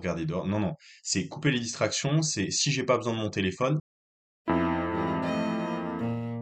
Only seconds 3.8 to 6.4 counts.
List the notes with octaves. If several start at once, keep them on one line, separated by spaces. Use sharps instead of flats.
F2 B3 D#4 E4
G#2 E3 G3
A3 D#5
A#3
A#2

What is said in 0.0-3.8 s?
regarder dehors. Non, non, c'est couper les distractions, c'est si j'ai pas besoin de mon téléphone,